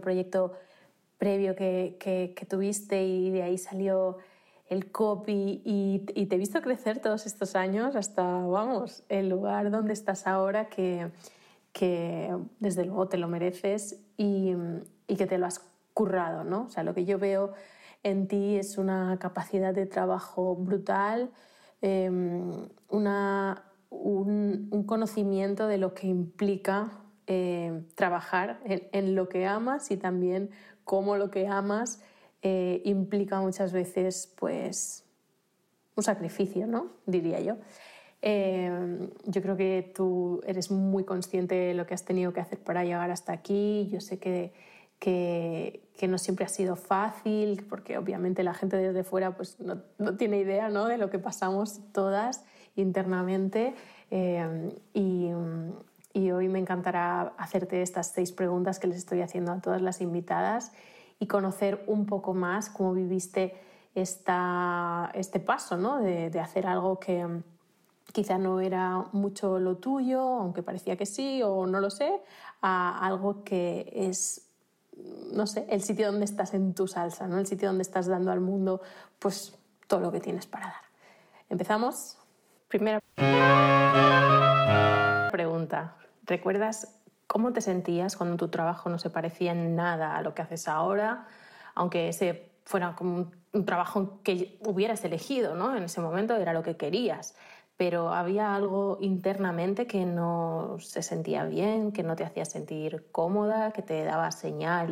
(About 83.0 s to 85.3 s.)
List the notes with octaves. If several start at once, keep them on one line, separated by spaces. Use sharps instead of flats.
C#3
B4
C5
C#5
D5
C#5
C#5
C#3 E5
D5
C5
C#5
D#5
E5
E5
G#2 E5
F5
E5
F5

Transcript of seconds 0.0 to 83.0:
proyecto previo que, que, tuviste y de ahí salió el copy y, y, te he visto crecer todos estos años hasta, vamos, el lugar donde estás ahora que que desde luego te lo mereces y, que te lo has currado, ¿no? O sea, lo que yo veo en ti es una capacidad de trabajo brutal, em, un, conocimiento de lo que implica eh, trabajar en, lo que amas y también cómo lo que amas eh, implica muchas veces pues un sacrificio, ¿no? Diría yo. Eh, yo creo que tú eres muy consciente de lo que has tenido que hacer para llegar hasta aquí. Yo sé que, que, no siempre ha sido fácil, porque obviamente la gente desde fuera pues, no, no tiene idea ¿no? de lo que pasamos todas internamente. Eh, y, hoy me encantará hacerte estas seis preguntas que les estoy haciendo a todas las invitadas y conocer un poco más cómo viviste esta, este paso ¿no? de hacer algo que quizá no era mucho lo tuyo, aunque parecía que sí, o no lo sé, a algo que es, no sé, el sitio donde estás en tu salsa, ¿no? el sitio donde estás dando al mundo pues todo lo que tienes para dar. ¿Empezamos? Primera